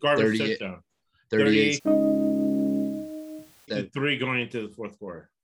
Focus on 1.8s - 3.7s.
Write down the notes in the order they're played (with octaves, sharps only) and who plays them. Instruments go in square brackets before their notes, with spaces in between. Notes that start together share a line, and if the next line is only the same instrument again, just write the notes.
[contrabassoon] C#2 [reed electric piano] D#4 D#5